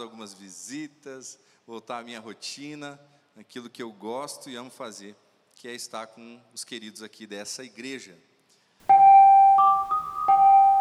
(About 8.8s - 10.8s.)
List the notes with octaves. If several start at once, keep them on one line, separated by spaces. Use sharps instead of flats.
G5
D6
D#6
G5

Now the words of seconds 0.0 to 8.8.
algumas visitas, voltar à minha rotina, aquilo que eu gosto e amo fazer, que é estar com os queridos aqui dessa igreja.